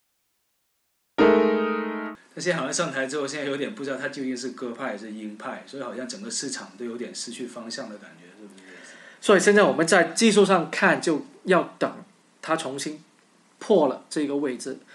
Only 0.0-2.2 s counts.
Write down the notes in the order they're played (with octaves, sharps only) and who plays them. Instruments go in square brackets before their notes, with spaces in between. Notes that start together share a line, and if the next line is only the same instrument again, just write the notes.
[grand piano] G#3 A3 D#4 A#4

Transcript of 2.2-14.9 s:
他现在好像上台之后，现在有点不知道他究竟是鸽派还是鹰派，所以好像整个市场都有点失去方向的感觉，是不是？所以现在我们在技术上看，就要等它重新破了这个位置。